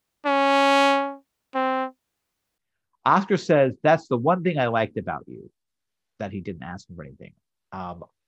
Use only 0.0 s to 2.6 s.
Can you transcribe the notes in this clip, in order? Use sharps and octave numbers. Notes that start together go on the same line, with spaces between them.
C#4
C4